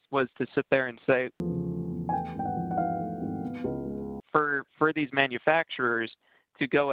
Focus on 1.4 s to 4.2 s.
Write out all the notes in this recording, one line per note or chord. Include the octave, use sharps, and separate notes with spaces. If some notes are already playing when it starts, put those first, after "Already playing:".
Already playing: E2 F3 A3
C#3
A3
E2
G#5
A3 G5
G#1 G5
F#5
F3
F#5
G#2 F5
A3
G#1
B3
C#2
G#3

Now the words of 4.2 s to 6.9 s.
for for these manufacturers to go